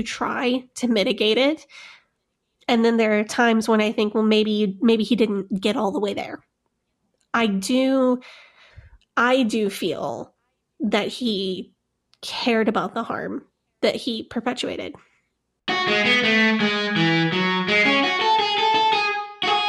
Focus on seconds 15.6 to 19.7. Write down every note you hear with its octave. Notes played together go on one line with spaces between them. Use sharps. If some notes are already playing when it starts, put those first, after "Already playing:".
F#4
G#3
B3
A3
G#3
E3
F#3
G#3
C#4
F#4
A4
G#4
A4
A4
G#4
F#4
G#4